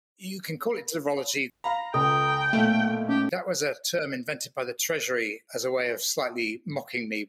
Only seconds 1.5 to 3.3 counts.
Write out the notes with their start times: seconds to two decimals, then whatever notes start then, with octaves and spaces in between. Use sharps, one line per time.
1.64 F5 A#5 B5
1.94 C#2 A4 G5 D#6
2.53 B1 A#2 A3 F5
3.09 C#4 G4